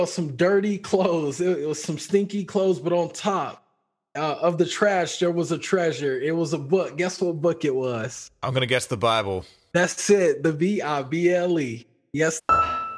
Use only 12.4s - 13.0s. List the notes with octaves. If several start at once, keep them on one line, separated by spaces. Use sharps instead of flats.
E6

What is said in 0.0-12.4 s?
Some dirty clothes. It, it was some stinky clothes, but on top uh, of the trash, there was a treasure. It was a book. Guess what book it was? I'm gonna guess the Bible. That's it. The B I B L E. Yes,